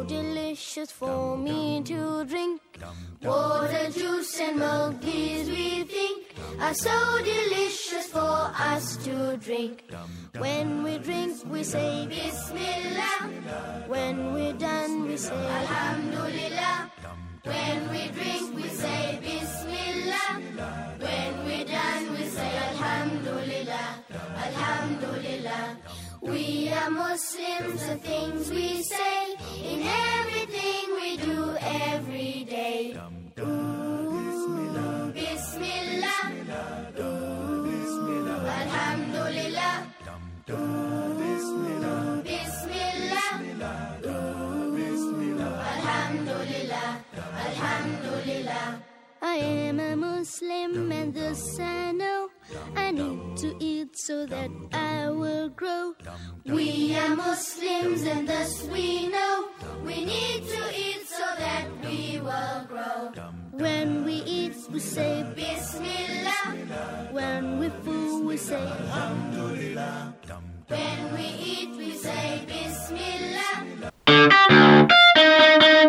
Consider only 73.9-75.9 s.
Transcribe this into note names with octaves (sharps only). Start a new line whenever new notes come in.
D3
G4
D2
F5
D#4
D#4
D#4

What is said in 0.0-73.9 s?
delicious for me to drink. Water, juice, and milk, these we think are so delicious for us to drink. When we drink, we say Bismillah. When we're done, we say Alhamdulillah. When we drink, we say Bismillah. When we're done, we say Alhamdulillah. Alhamdulillah. We are Muslims, the things we say in everything we do every day. Ooh, Bismillah. Alhamdulillah. Bismillah. Alhamdulillah. Alhamdulillah. I am a Muslim and thus I know I need to eat so that I will grow. We are Muslims and thus we know we need to eat so that we will grow. When we eat, we say Bismillah. When we fool, we say Alhamdulillah. When we eat, we say Bismillah.